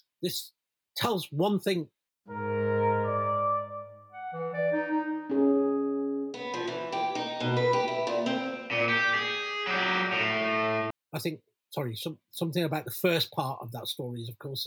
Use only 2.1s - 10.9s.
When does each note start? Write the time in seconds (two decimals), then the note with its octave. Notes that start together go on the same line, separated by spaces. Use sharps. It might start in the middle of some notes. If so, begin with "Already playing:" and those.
2.30 G#2 A#4
3.04 D5
4.12 F#5
4.33 E3
4.53 D5
4.72 D#4
4.91 D#4
5.30 C#4 G#4
6.34 B3
6.54 F3
6.67 E3
6.92 G4
7.15 D#4
7.40 B2
7.57 B4
7.73 G4
7.88 E4
8.07 A#2
8.26 C4
8.71 A#2
8.89 G4
9.14 G#4
9.67 F#3 G4
10.12 A2